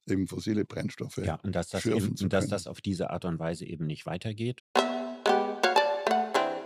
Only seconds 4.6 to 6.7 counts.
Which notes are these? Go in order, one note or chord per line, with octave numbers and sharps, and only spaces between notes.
B3 C#5 E5
G#3 B3 G4
F#4 C#5 F5
D5 A5
A3 F#5
E3 C4 D4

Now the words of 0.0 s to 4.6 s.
eben fossile Brennstoffe. Ja, und dass das, eben, und dass das auf diese Art und Weise eben nicht weitergeht.